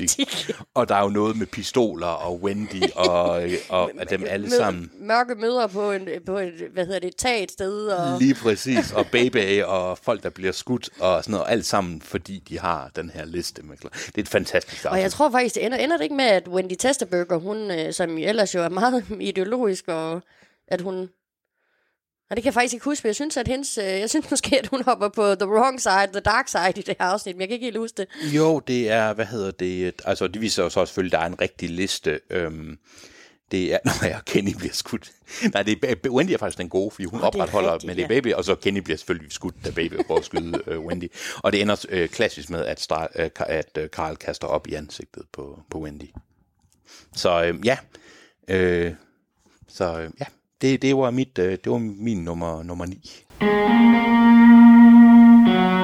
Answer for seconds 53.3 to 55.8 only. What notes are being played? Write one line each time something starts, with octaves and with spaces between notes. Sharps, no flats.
G#3
A#3
A#3
F#3